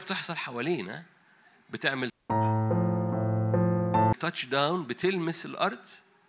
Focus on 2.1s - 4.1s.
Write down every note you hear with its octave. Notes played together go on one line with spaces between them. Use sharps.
A2 A#5
F3
A2
F3
A2 A5